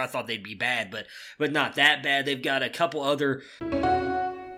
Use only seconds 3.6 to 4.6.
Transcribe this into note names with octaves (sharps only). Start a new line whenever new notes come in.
E4
C#4
F#4